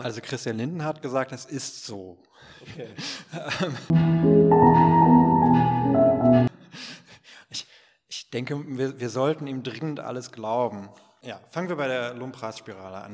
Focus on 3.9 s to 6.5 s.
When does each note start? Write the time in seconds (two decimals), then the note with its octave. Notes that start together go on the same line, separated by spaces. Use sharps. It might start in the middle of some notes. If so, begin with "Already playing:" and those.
Already playing: E3
4.23 G#3 C#4
4.51 A5
4.62 E3 A#5
5.02 G3 B3 A5
5.41 B2 G#5
5.81 G#3 C#4
5.94 E5
6.21 B2 E5